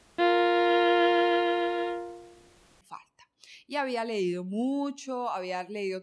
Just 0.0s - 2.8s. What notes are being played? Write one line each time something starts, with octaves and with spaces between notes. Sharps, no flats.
F4 A#4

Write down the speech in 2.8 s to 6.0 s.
falta. Y había leído mucho, había leído